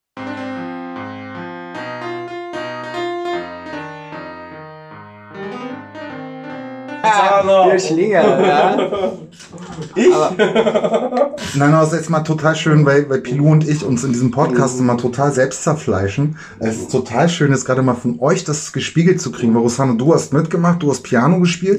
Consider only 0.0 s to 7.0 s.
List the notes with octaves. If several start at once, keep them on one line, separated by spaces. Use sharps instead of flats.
G#2 C4
D4
C4
F3
G#2
F3
B2 D#4
F4
F4
B2 D#4
D#4
F4
F4
F2 D#4
D#4
D#3 D4
F2 D#4
D#3
G#2
D#3 G3
G#3
B3
C4
G#2 D4
D#4
D4
D#3 C4
D4
B2 C4
D4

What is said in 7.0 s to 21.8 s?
der Schlinger, ja. Nein, aber es ist jetzt mal total schön, weil, weil Pilou und ich uns in diesem Podcast immer total selbst zerfleischen. Es ist total schön, jetzt gerade mal von euch das gespiegelt zu kriegen. Weil Rosanne, du hast mitgemacht, du hast Piano gespielt.